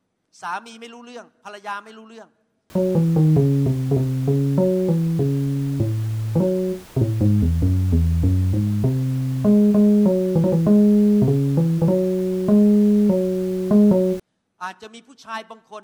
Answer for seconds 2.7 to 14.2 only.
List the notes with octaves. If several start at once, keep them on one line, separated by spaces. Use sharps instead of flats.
F#3
E3
D#3
C#3
C3
C#3
C3
C#3
F#3
E3
C#3
A2
E3
F#3
C3
A2
G#2
E2
F#2
E2
F#2
G#2
C3
G#3
G#3
F#3
E3
F#3
E3
G#3
C3
C#3
E3
E3
F#3
G#3
F#3
G#3
F#3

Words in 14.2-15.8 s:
อาจจะมีผู้ชายบางคน